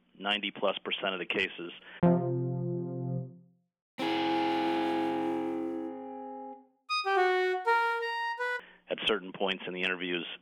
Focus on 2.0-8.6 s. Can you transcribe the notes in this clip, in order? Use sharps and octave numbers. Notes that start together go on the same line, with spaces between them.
C3 F3
C4 E4 G#4
D#6
G4
F#4
A#4
A#5
B4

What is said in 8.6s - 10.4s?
at certain points in the interviews,